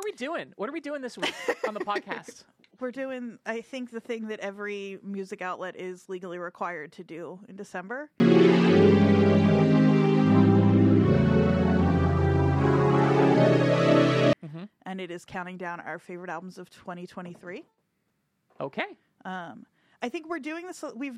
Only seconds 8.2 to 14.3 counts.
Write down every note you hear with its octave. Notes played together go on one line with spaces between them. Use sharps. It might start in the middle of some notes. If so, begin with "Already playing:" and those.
Already playing: C#3 F3 A#3 C#4 E4 F#4 G#4
G4 A4
G2 E3 G#3 C#4 G4
D#3 G#3 C4
G#2 E3 G3 C4
E2 C#3 F#3 A3 F#4
F2 C#3 E3 G4
G4
C#3 F3 G#3 C#4 E4 F#4 G#4
G4 A4
C3 E3 A3 D4 C#5 D#5
D5 E5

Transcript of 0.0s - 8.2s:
we doing? What are we doing this week on the podcast? We're doing. I think the thing that every music outlet is legally required to do in December,